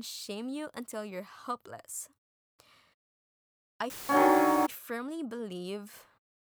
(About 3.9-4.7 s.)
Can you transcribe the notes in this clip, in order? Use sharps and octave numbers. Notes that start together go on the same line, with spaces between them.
D3 D#3 F#3 C#4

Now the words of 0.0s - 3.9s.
shame you until you're helpless? I